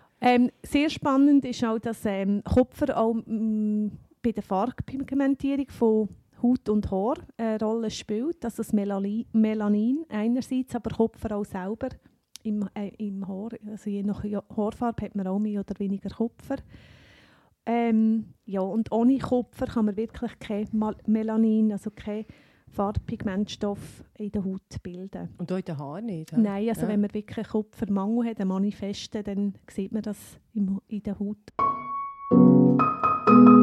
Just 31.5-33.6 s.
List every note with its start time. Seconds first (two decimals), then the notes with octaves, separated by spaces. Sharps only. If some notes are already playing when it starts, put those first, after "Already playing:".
31.59 C#6
32.31 C#3 F#3 B3
32.79 D#6
33.03 D#6
33.27 B2 G#3 B3 D#6
33.47 D#6